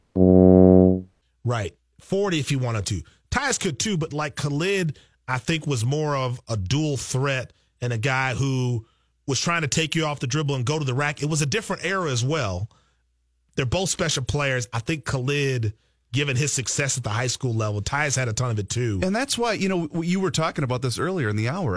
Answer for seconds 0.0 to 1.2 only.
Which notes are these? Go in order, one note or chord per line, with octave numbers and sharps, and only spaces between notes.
F#2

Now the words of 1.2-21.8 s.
right, forty if he wanted to. Tyus could too, but like Khalid, I think was more of a dual threat and a guy who was trying to take you off the dribble and go to the rack. It was a different era as well. They're both special players. I think Khalid, given his success at the high school level, Tyus had a ton of it too. And that's why you know you were talking about this earlier in the hour.